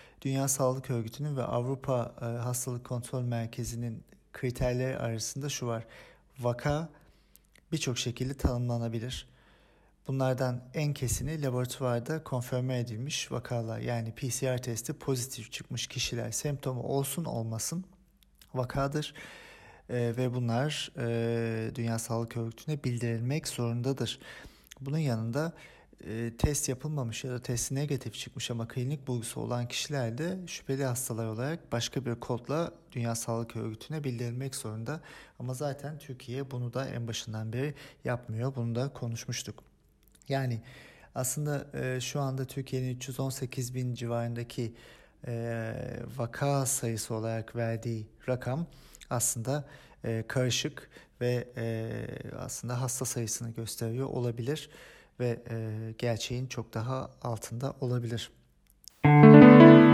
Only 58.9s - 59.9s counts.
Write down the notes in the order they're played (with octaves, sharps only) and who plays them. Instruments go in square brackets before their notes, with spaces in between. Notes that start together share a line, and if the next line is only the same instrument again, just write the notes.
[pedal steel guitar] D3
[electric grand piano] A3
D4
[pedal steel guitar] D3 [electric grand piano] B3
[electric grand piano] E4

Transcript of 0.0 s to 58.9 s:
Dünya Sağlık Örgütü'nün ve Avrupa e, Hastalık Kontrol Merkezi'nin kriterleri arasında şu var. Vaka birçok şekilde tanımlanabilir. Bunlardan en kesini laboratuvarda konfirme edilmiş vakalar yani PCR testi pozitif çıkmış kişiler semptomu olsun olmasın vakadır e, ve bunlar e, Dünya Sağlık Örgütü'ne bildirilmek zorundadır. Bunun yanında e, test yapılmamış ya da testi negatif çıkmış ama klinik bulgusu olan kişiler de şüpheli hastalar olarak başka bir kodla Dünya Sağlık Örgütü'ne bildirilmek zorunda. Ama zaten Türkiye bunu da en başından beri yapmıyor. Bunu da konuşmuştuk. Yani aslında e, şu anda Türkiye'nin 318 bin civarındaki e, vaka sayısı olarak verdiği rakam aslında e, karışık ve e, aslında hasta sayısını gösteriyor olabilir ve e, gerçeğin çok daha altında olabilir.